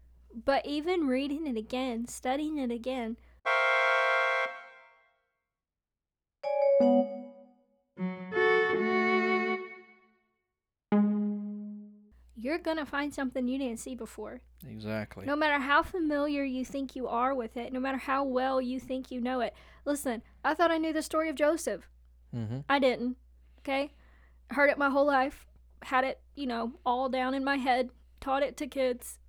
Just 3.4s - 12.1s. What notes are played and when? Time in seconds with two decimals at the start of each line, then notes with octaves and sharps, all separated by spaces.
3.46 A#4 C5 E5 F5 G5 C#6
6.44 C#5 D5 G#5
6.62 C#5
6.80 G#3 B3 C#5 F#5
7.98 F#3
8.34 F#4 A4
8.78 A3 F#4
10.92 G#3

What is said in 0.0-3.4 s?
but even reading it again, studying it again,